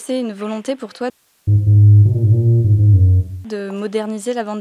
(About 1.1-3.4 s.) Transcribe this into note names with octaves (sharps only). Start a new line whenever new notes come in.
G#2
G#2
B2
A#2
G#2
A#2
G#2
G#2
F#2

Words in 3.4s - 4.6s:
de moderniser la bande